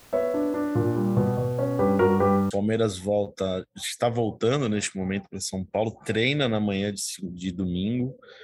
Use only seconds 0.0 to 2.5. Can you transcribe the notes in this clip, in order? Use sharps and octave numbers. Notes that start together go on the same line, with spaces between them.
B3 C#5 E5
D4
D4
A#2
G3
B2
B2
C#4
G2 G4 B4
G2 F#4 A#4
G2 G4 B4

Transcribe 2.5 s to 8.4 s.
Palmeiras volta, está voltando neste momento para São Paulo, treina na manhã de, de domingo,